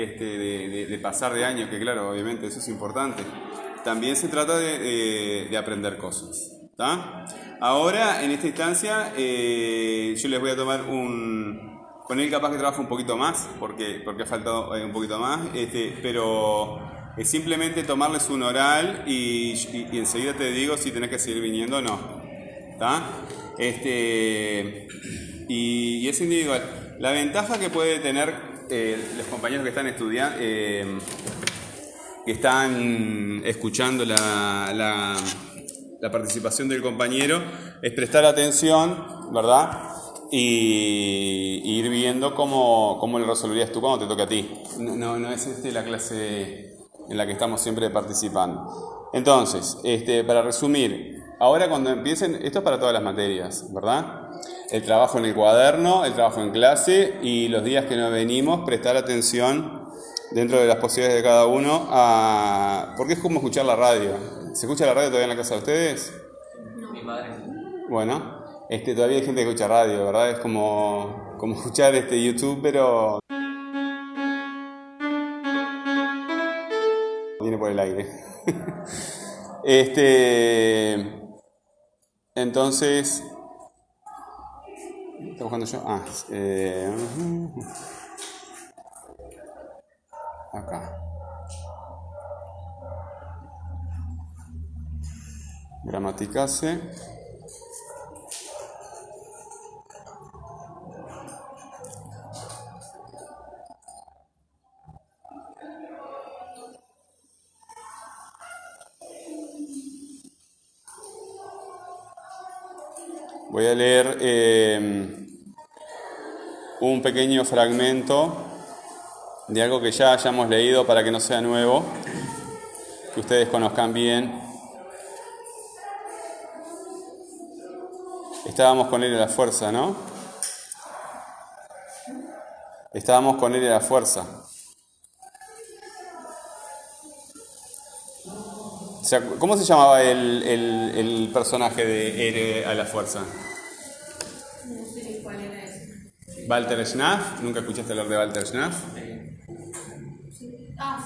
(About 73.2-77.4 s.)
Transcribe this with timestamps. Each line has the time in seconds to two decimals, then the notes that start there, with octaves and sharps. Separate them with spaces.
73.30 C#4
73.73 C#4
74.15 C#4
75.00 D4
75.44 C#4
75.85 C#4
76.28 E4
76.70 A4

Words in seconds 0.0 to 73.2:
este, de, pasar de año, que claro, obviamente eso es importante. También se trata de, de aprender cosas. Ahora, en esta instancia, eh, yo les voy a tomar un... Con él capaz que trabaja un poquito más, porque, porque ha faltado eh, un poquito más, este, pero es simplemente tomarles un oral y, y enseguida te digo si tenés que seguir viniendo o no. Este, y, es individual. La ventaja que puede tener eh, los compañeros que están estudiando, eh, que están escuchando la, la, participación del compañero, es prestar atención, ¿verdad? Y, ir viendo cómo, cómo lo resolverías tú cuando te toque a ti. No, no, es este la clase en la que estamos siempre participando. Entonces, este, para resumir, Ahora cuando empiecen, esto es para todas las materias, ¿verdad? El trabajo en el cuaderno, el trabajo en clase y los días que no venimos, prestar atención dentro de las posibilidades de cada uno a... Porque es como escuchar la radio. ¿Se escucha la radio todavía en la casa de ustedes? No. Mi madre. Bueno, este, todavía hay gente que escucha radio, ¿verdad? Es como, como escuchar este YouTube, pero